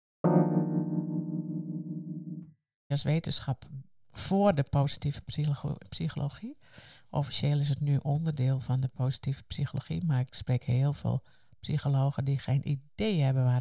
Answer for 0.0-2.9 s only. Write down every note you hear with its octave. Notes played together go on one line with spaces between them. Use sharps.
D#3 F3 F#3 A#3 D4 D#4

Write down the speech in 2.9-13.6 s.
als wetenschap voor de positieve psychologie. Officieel is het nu onderdeel van de positieve psychologie, maar ik spreek heel veel psychologen die geen idee hebben waar